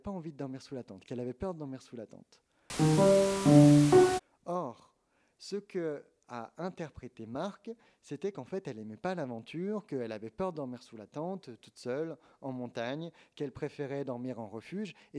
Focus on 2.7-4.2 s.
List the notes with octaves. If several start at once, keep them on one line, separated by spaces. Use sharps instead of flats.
D#3
G3
D3
F#4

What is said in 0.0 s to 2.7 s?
pas envie de dormir sous la tente, qu'elle avait peur de dormir sous la tente.